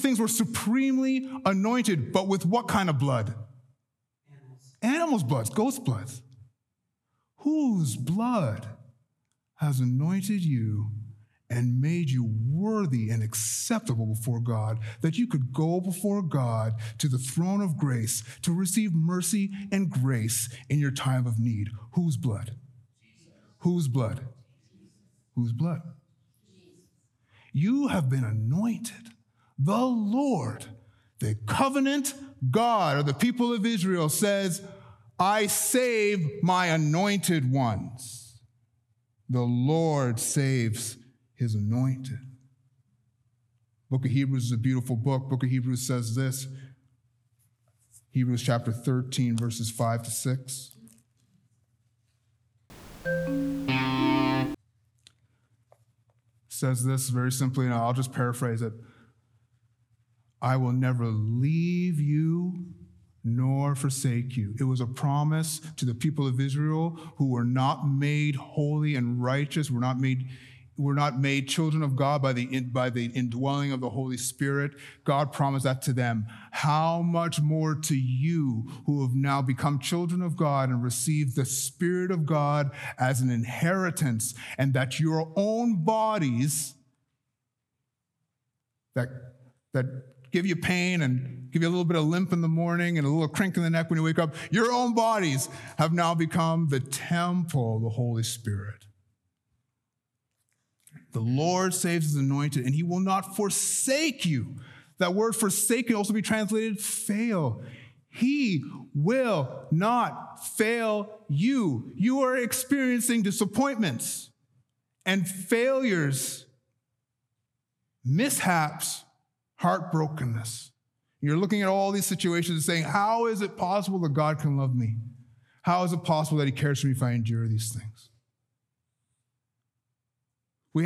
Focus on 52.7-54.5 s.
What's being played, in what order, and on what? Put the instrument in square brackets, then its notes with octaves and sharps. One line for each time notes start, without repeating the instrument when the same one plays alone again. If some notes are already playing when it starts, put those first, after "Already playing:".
[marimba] E3 C5 G6
C#4
[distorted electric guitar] C3
[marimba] D4 E4